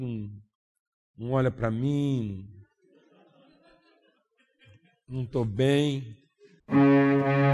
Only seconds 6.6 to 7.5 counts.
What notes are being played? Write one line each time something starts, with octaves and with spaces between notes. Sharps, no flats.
C#3
C#3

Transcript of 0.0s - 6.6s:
não, não olha para mim, não estou bem.